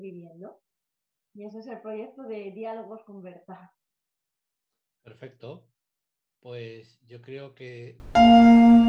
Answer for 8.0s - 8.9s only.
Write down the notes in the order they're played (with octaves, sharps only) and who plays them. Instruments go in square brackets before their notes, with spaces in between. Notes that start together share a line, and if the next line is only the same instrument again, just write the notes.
[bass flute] A#3 [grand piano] F5